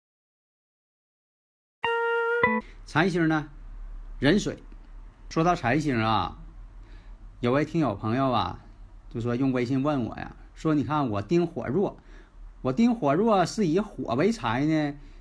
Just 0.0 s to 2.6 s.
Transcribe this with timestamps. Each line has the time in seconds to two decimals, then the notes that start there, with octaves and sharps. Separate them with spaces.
1.84 A#4 A#5
2.43 A3 B4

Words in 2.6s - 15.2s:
财星呢，壬水。说到财星啊，有位听友朋友啊，就说用微信问我呀，说你看我丁火弱，我丁火弱是以火为财呢，